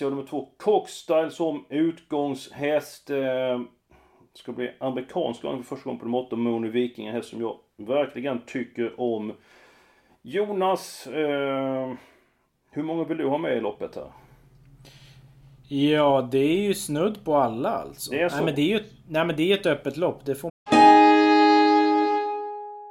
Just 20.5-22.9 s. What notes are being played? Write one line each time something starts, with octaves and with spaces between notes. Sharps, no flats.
D#4 G#4 G#5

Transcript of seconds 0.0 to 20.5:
Jag har nummer två Cockstyle som utgångshäst. Eh, ska bli amerikansk gång för första gången på nummer 8 Mooney Viking. En häst som jag verkligen tycker om. Jonas, eh, hur många vill du ha med i loppet här? Ja, det är ju snudd på alla alltså. Det är så. Nej, men det är ju ett, nej, men det är ett öppet lopp, det får